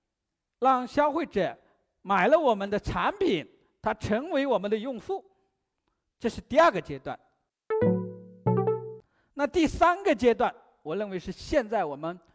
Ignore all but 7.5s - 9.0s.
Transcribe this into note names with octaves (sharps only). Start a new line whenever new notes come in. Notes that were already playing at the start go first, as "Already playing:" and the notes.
A4
A2 F#3 B4
B2 F#3 A4
G4
A4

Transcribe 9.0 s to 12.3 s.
那第三个阶段，我认为是现在我们